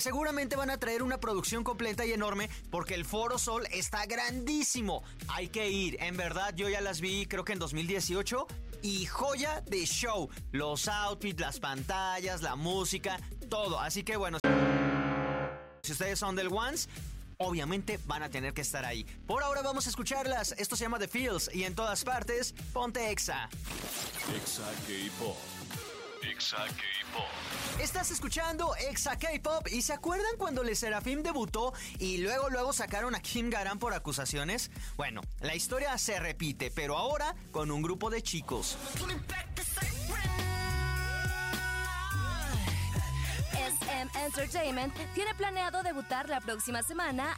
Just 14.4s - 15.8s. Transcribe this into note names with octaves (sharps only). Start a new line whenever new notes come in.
C#2 D3 C#4 C5 G6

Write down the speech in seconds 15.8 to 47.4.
si ustedes son del Ones, obviamente van a tener que estar ahí. Por ahora vamos a escucharlas. Esto se llama The Feels y en todas partes, ponte Exa. Exa K-Pop. Exa K-Pop. Estás escuchando Exa K-Pop y ¿se acuerdan cuando Le Serafim debutó y luego luego sacaron a Kim Garan por acusaciones? Bueno, la historia se repite, pero ahora con un grupo de chicos. SM Entertainment tiene planeado debutar la próxima semana